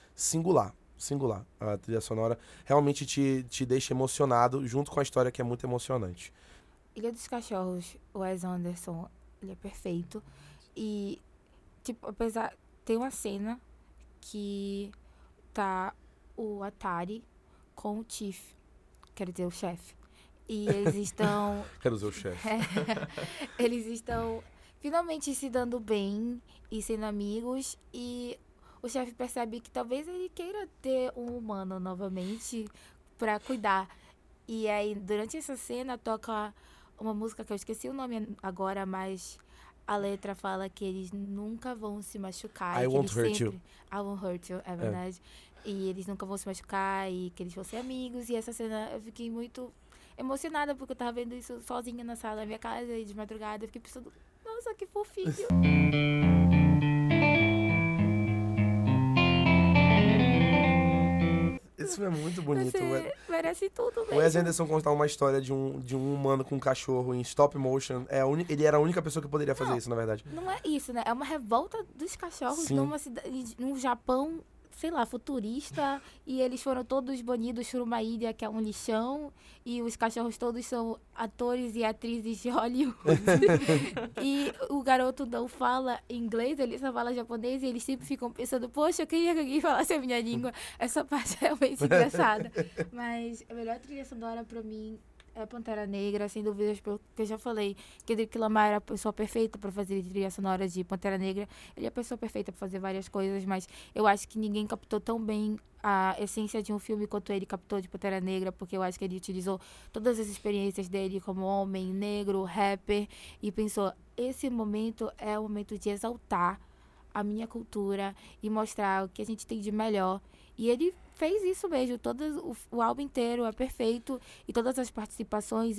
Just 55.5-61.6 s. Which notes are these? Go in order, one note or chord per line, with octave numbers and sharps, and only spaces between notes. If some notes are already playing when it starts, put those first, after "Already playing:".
Already playing: F2
D3
D3
F2
D3
D3
G#2 E4
D4
E4
G#2
E3
G#2
G#2
G#2
C3
F2 F4
F2 E4
C3 D4
A3
G#3
F2 A3
B3
E3
C4
D4
F2 C4
F2
E3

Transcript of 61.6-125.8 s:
Esse filme é muito bonito. Você merece tudo O mesmo. Wes Anderson contar uma história de um, de um humano com um cachorro em stop motion. É a uni- ele era a única pessoa que poderia fazer Não. isso, na verdade. Não é isso, né? É uma revolta dos cachorros Sim. numa cidade, num Japão, sei lá, futurista. e eles foram todos banidos por uma ilha que é um lixão. E os cachorros todos são atores e atrizes de Hollywood. e o garoto não fala inglês, ele só fala japonês. E eles sempre ficam pensando, poxa, eu queria que alguém falasse a minha língua. Essa parte é realmente engraçada. Mas a melhor trilha sonora pra mim é Pantera Negra, sem dúvidas, pelo que eu já falei. Kendrick Lamar era a pessoa perfeita pra fazer trilha sonora de Pantera Negra. Ele é a pessoa perfeita pra fazer várias coisas, mas eu acho que ninguém captou tão bem a essência de um filme quanto ele captou de Pantera Negra, porque eu acho que ele utilizou todas as experiências dele como homem, negro, rapper, e pensou: esse momento é o momento de exaltar a minha cultura e mostrar o que a gente tem de melhor. E ele fez isso mesmo. Todo o, o álbum inteiro é perfeito e todas as participações.